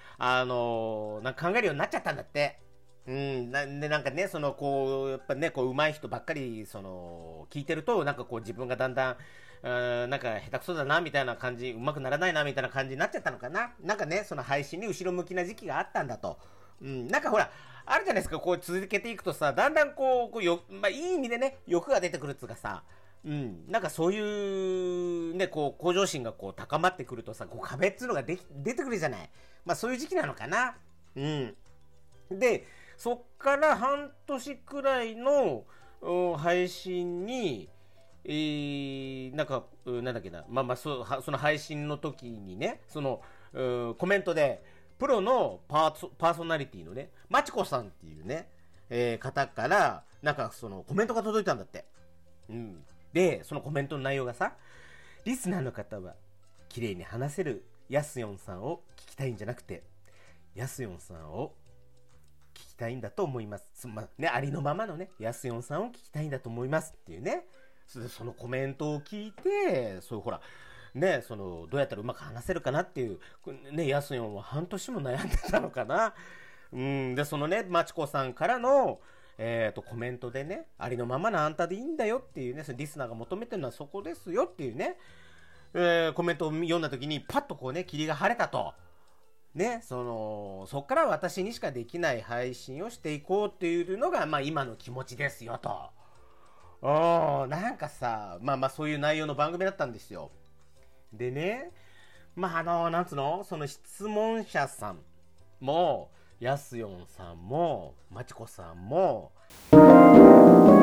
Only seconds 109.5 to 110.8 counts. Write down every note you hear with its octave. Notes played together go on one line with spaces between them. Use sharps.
D3 F3 D4 D#4 A#4 D#5
C4 C5 F5
A#3 B3 D4 E4 G4 D#5
F3
G#3 C#5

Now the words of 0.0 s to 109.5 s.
あのー、なんか考えるようになっちゃったんだって。うん、なんで、なんかね、その、こう、やっぱね、こう、上手い人ばっかり、その、聞いてると、なんかこう、自分がだんだん、うん、なんか下手くそだな、みたいな感じ、上手くならないな、みたいな感じになっちゃったのかな。なんかね、その配信に後ろ向きな時期があったんだと。うん、なんかほら、あるじゃないですか、こう続けていくとさ、だんだんこう、こうよ、まあ、いい意味でね、欲が出てくるっつうかさ、うん。なんかそういう、ね、こう、向上心がこう高まってくるとさ、こう壁っつうのができ、出てくるじゃない。まあそういう時期なのかな。うん。で、そっから半年くらいの、配信に、えー、なんか、なんだっけな、まあまあそ、その配信の時にね、その、コメントで、プロのパーパーソナリティのね、まちこさんっていうね、えー、方から、なんかそのコメントが届いたんだって。うん。で、そのコメントの内容がさ、リスナーの方は、綺麗に話せるヤスヨンさんを聞きたいんじゃなくて、ヤスヨンさんを聞きたいんだと思います。そまあ、ね、ありのままのね、ヤスヨンさんを聞きたいんだと思いますっていうね。そのコメントを聞いて、そうほら、ね、その、どうやったらうまく話せるかなっていう、ね、ヤスヨンは半年も悩んでたのかな。うん、で、そのね、マチコさんからの、えっ、ー、と、コメントでね、ありのままのあんたでいいんだよっていうね、そのリスナーが求めてるのはそこですよっていうね、えー、コメントを読んだ時に、パッとこうね、霧が晴れたと。ね、その、そっから私にしかできない配信をしていこうっていうのが、まあ今の気持ちですよと。うん、なんかさ、まあまあそういう内容の番組だったんですよ。でね、まああの、なんつうの？その質問者さんも、やすよんさんも、まちこさんも、